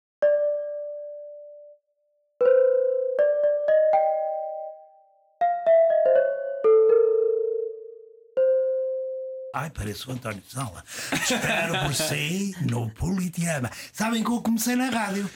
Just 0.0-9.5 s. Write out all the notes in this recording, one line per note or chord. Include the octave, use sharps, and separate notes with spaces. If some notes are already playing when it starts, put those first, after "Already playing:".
D5
B4
C5
D5
D5
D#5
G5
F5
E5
D#5
C5
C#5
A4
A#4
C5